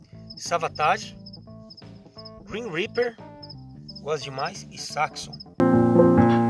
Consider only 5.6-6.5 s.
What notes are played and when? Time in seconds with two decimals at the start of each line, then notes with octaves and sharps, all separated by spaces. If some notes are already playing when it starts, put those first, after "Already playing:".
Already playing: A#2 F3 C4
5.73 A#2
5.95 F3 C4
6.18 A#2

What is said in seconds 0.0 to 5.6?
Savatage, Green Reaper, gosto demais, e Saxon,